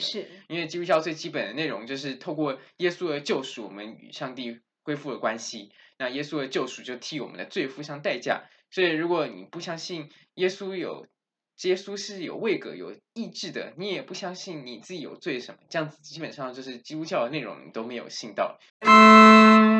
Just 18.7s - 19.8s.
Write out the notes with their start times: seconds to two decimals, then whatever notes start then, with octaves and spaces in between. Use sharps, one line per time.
18.86 A3 C6 E6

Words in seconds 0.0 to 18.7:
是，因为基督教最基本的内容就是透过耶稣的救赎，我们与上帝。恢复了关系，那耶稣的救赎就替我们的罪付上代价。所以，如果你不相信耶稣有，耶稣是有位格、有意志的，你也不相信你自己有罪什么，这样子基本上就是基督教的内容你都没有信到。